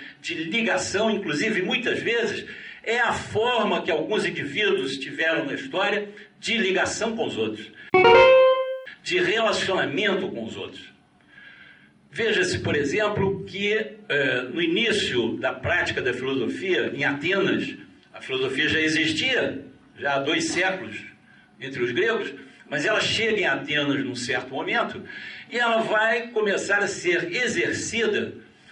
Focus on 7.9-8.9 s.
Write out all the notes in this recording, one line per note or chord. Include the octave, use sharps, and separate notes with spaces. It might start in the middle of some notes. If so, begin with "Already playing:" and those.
F#4
A#4
C5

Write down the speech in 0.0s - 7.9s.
de ligação, inclusive muitas vezes é a forma que alguns indivíduos tiveram na história de ligação com os outros,